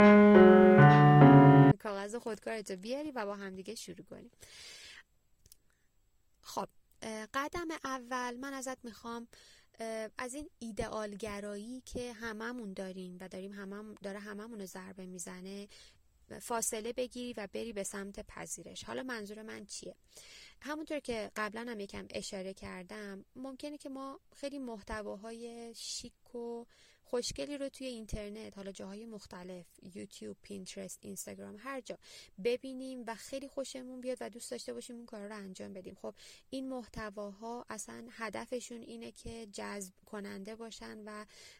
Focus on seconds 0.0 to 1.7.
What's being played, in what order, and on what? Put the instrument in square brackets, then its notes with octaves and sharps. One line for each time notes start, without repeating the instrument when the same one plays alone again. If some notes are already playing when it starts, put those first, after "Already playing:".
Already playing: [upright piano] G#3
F#3
D3
C#3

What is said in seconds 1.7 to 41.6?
کاغذ و خودکارتو بیاری و با همدیگه شروع کنیم. خب قدم اول من ازت می‌خوام از این ایدئالگرایی که هممون داریم و داریم همم داره هممون رو ضربه می‌زنه فاصله بگیری و بری به سمت پذیرش. حالا منظور من چیه؟ همونطور که قبلا هم یکم اشاره کردم ممکنه که ما خیلی محتواهای شیک و خوشگلی رو توی اینترنت حالا جاهای مختلف یوتیوب پینترست اینستاگرام هر جا ببینیم و خیلی خوشمون بیاد و دوست داشته باشیم اون کار رو انجام بدیم. خب این محتواها اصلا هدفشون اینه که جذب کننده باشن و